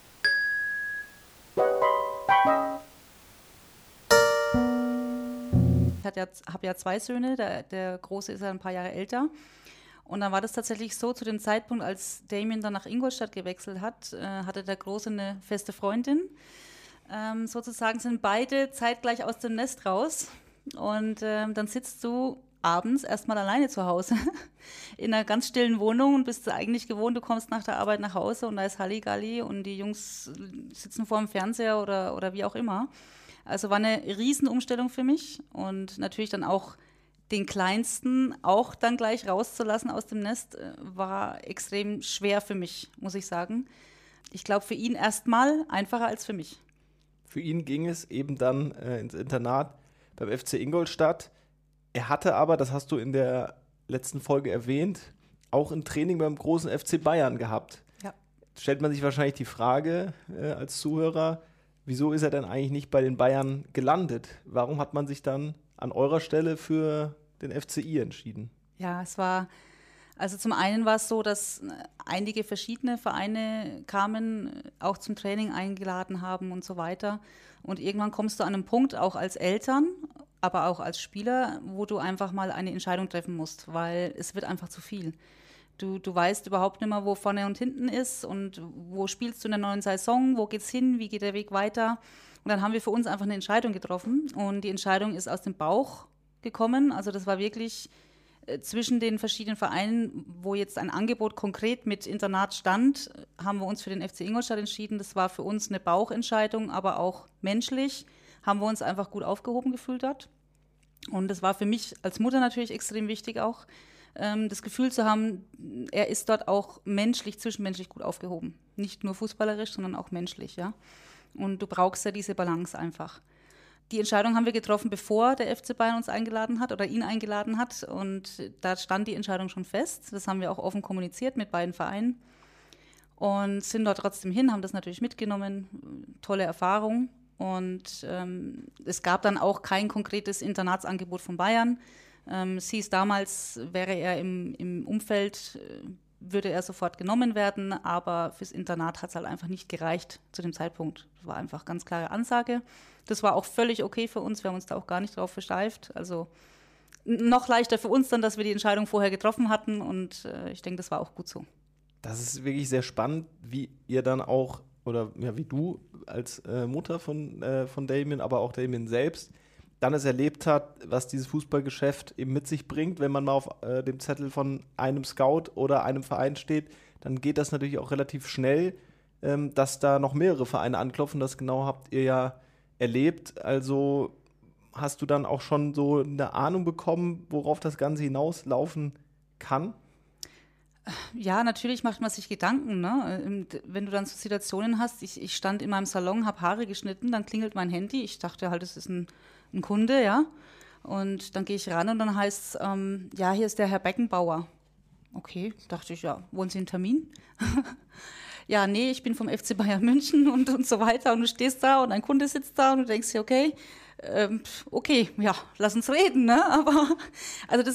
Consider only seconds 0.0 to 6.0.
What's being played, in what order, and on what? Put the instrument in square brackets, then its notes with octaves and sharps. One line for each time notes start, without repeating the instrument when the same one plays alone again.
[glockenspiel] G#6
[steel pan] G4 B4 C#5 D#5 F#5
C#5 D#5 B5 C6
G5 B5 C#6
C#4 D#5 E6
[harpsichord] A#4 D5
[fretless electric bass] B3
F2 B2 F#3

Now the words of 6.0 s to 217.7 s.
ja, habe ja zwei Söhne, der, der Große ist ja ein paar Jahre älter. Und dann war das tatsächlich so, zu dem Zeitpunkt, als Damien dann nach Ingolstadt gewechselt hat, äh, hatte der Große eine feste Freundin. Ähm, sozusagen sind beide zeitgleich aus dem Nest raus. Und ähm, dann sitzt du abends erstmal alleine zu Hause in einer ganz stillen Wohnung und bist eigentlich gewohnt, du kommst nach der Arbeit nach Hause und da ist Halligalli und die Jungs sitzen vor dem Fernseher oder, oder wie auch immer. Also war eine Riesenumstellung für mich und natürlich dann auch den Kleinsten auch dann gleich rauszulassen aus dem Nest äh, war extrem schwer für mich, muss ich sagen. Ich glaube für ihn erstmal einfacher als für mich. Für ihn ging es eben dann äh, ins Internat beim FC Ingolstadt. Er hatte aber, das hast du in der letzten Folge erwähnt, auch ein Training beim großen FC Bayern gehabt. Ja. Stellt man sich wahrscheinlich die Frage äh, als Zuhörer, wieso ist er denn eigentlich nicht bei den Bayern gelandet? Warum hat man sich dann an eurer Stelle für den FCI entschieden? Ja, es war, also zum einen war es so, dass einige verschiedene Vereine kamen, auch zum Training eingeladen haben und so weiter. Und irgendwann kommst du an einen Punkt, auch als Eltern, aber auch als Spieler, wo du einfach mal eine Entscheidung treffen musst, weil es wird einfach zu viel. Du, du weißt überhaupt nicht mehr, wo vorne und hinten ist und wo spielst du in der neuen Saison, wo geht's hin, wie geht der Weg weiter. Und dann haben wir für uns einfach eine Entscheidung getroffen und die Entscheidung ist aus dem Bauch gekommen. Also das war wirklich äh, zwischen den verschiedenen Vereinen, wo jetzt ein Angebot konkret mit Internat stand, haben wir uns für den FC Ingolstadt entschieden. Das war für uns eine Bauchentscheidung, aber auch menschlich haben wir uns einfach gut aufgehoben gefühlt dort. Und das war für mich als Mutter natürlich extrem wichtig auch, ähm, das Gefühl zu haben, er ist dort auch menschlich, zwischenmenschlich gut aufgehoben. Nicht nur fußballerisch, sondern auch menschlich, ja. Und du brauchst ja diese Balance einfach. Die Entscheidung haben wir getroffen, bevor der FC Bayern uns eingeladen hat oder ihn eingeladen hat. Und da stand die Entscheidung schon fest. Das haben wir auch offen kommuniziert mit beiden Vereinen. Und sind dort trotzdem hin, haben das natürlich mitgenommen. Tolle Erfahrung. Und ähm, es gab dann auch kein konkretes Internatsangebot von Bayern. Ähm, es hieß damals, wäre er im, im Umfeld, äh, würde er sofort genommen werden, aber fürs Internat hat es halt einfach nicht gereicht zu dem Zeitpunkt. Das war einfach ganz klare Ansage. Das war auch völlig okay für uns, wir haben uns da auch gar nicht drauf versteift. Also noch leichter für uns dann, dass wir die Entscheidung vorher getroffen hatten und äh, ich denke, das war auch gut so. Das ist wirklich sehr spannend, wie ihr dann auch, oder ja, wie du als äh, Mutter von, äh, von Damien, aber auch Damien selbst, dann es erlebt hat, was dieses Fußballgeschäft eben mit sich bringt. Wenn man mal auf äh, dem Zettel von einem Scout oder einem Verein steht, dann geht das natürlich auch relativ schnell, ähm, dass da noch mehrere Vereine anklopfen. Das genau habt ihr ja erlebt. Also hast du dann auch schon so eine Ahnung bekommen, worauf das Ganze hinauslaufen kann? Ja, natürlich macht man sich Gedanken. Ne? Wenn du dann so Situationen hast, ich, ich stand in meinem Salon, habe Haare geschnitten, dann klingelt mein Handy. Ich dachte halt, es ist ein, ein Kunde, ja. Und dann gehe ich ran und dann heißt es, ähm, ja, hier ist der Herr Beckenbauer. Okay, dachte ich, ja, wollen Sie einen Termin? ja, nee, ich bin vom FC Bayern München und, und so weiter und du stehst da und ein Kunde sitzt da und du denkst dir, okay, ähm, okay, ja, lass uns reden, ne? Aber also das